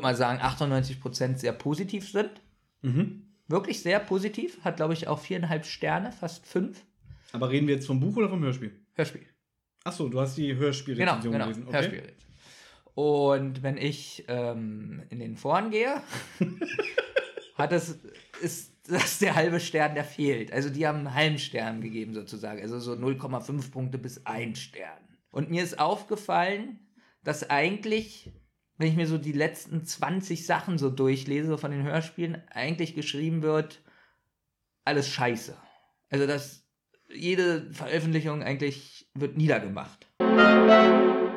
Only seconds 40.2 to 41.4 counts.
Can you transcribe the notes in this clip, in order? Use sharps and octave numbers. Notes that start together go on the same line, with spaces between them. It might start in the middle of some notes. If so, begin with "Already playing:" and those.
Already playing: F#3 A3 C4
D#5 F5
E5 F#5